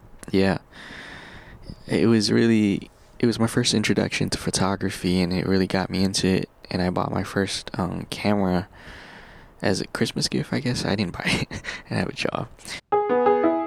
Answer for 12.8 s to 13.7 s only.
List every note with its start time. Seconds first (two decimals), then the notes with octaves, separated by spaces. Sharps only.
12.92 G#4
13.09 B3
13.26 G#4
13.43 E4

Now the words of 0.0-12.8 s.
yeah. It was really it was my first introduction to photography and it really got me into it and I bought my first um, camera as a Christmas gift, I guess. I didn't buy it. I have a job.